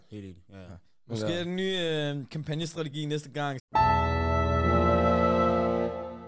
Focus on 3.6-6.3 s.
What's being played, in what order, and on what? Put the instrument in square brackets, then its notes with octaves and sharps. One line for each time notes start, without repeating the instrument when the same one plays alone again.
[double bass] B1 E2 [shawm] E5 [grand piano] A5
[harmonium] A#2 F3